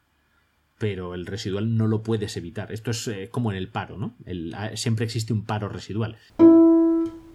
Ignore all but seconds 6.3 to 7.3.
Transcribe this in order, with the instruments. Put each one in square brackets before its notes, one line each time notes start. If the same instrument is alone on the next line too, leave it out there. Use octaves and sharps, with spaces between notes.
[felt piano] E4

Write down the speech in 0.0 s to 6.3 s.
Pero el residual no lo puedes evitar. Esto es eh, como en el paro, ¿no? El- ah, siempre existe un paro residual.